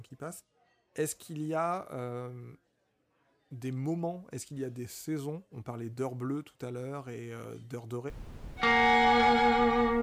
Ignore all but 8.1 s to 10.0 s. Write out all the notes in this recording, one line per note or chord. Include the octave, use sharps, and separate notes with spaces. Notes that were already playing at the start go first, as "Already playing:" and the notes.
A#3 F#5 G#5